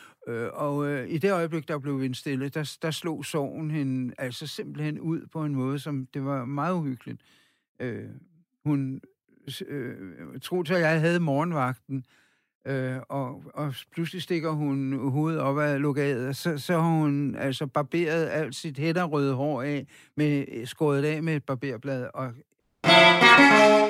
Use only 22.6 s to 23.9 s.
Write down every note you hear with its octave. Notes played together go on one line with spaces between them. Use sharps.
A2 F3 E4
A#3 F#4
C#4
G#3